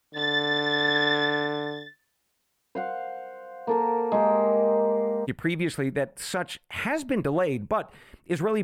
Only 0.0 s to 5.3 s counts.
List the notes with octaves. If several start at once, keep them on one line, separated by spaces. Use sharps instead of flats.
D3 A6
C5 F5 F#5
A#3 A4 A#4
G#3 G4